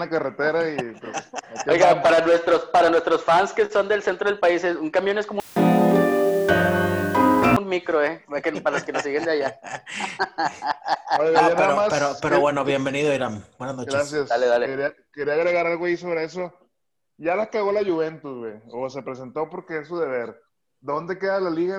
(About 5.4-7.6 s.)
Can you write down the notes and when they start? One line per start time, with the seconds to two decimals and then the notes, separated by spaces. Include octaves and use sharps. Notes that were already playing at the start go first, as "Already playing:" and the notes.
5.56 F3 G#3 B3 D4
5.91 G4 D5
6.48 G2 F3 C#5 D#5 F#6 G6
7.15 C4 D#4 G#4 B5
7.42 B1 A#2 F5 E6 D7 E7